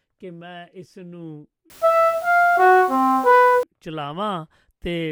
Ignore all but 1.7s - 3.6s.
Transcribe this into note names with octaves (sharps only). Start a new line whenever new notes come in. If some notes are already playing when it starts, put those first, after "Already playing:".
E5
F5
F#4
C4
B4